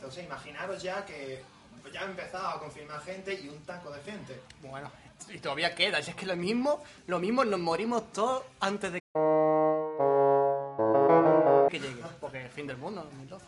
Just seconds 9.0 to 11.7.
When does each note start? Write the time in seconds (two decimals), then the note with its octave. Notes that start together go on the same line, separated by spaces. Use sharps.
9.15 D#3
9.99 C#3
10.78 A2
10.94 C#3
11.09 E3
11.25 D#3
11.46 C#3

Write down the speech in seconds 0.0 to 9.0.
O sea, imaginaros ya que ya ha empezado a confirmar gente y un taco de gente. Bueno, y todavía queda, si es que lo mismo, lo mismo nos morimos todos antes de